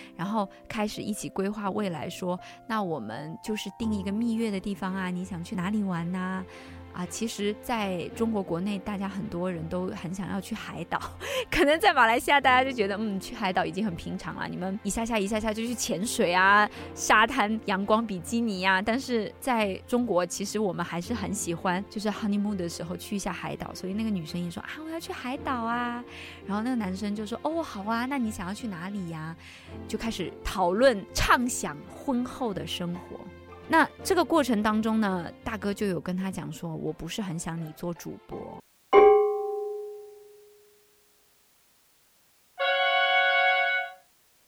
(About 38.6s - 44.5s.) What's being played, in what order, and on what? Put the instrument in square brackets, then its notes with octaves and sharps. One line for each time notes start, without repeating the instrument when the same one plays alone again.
[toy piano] G4 G#4 G5 C6
[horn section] C#5 F5 F#5